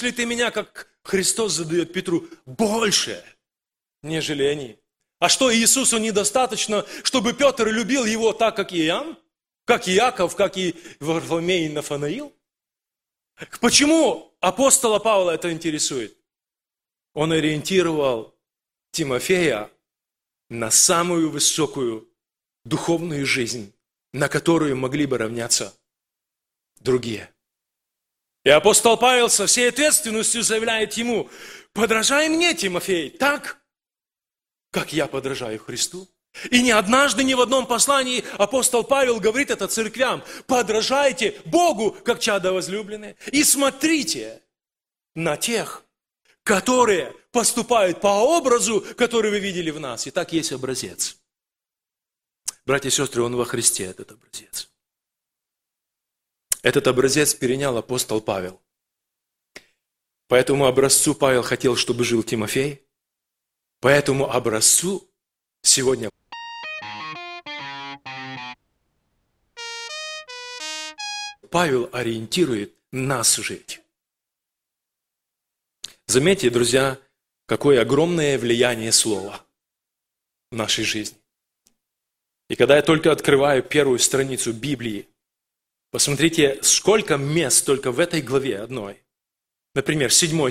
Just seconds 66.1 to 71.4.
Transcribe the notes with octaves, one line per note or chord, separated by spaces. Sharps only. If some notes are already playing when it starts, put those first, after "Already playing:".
A#5
D#5
G#2
D#3
F4
D4
C#3
C3
B2
A#4
D#5
B4
D#4
G#5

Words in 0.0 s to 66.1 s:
ли ты меня, как Христос задает Петру, больше, нежели они. А что, Иисусу недостаточно, чтобы Петр любил его так, как и Иоанн? Как и Яков, как и Варфоломей и Нафанаил? Почему апостола Павла это интересует? Он ориентировал Тимофея на самую высокую духовную жизнь, на которую могли бы равняться другие. И апостол Павел со всей ответственностью заявляет ему, подражай мне, Тимофей, так, как я подражаю Христу. И не однажды, ни в одном послании апостол Павел говорит это церквям, подражайте Богу, как чадо возлюбленные, и смотрите на тех, которые поступают по образу, который вы видели в нас. И так есть образец. Братья и сестры, он во Христе, этот образец. Этот образец перенял апостол Павел. По этому образцу Павел хотел, чтобы жил Тимофей. По этому образцу сегодня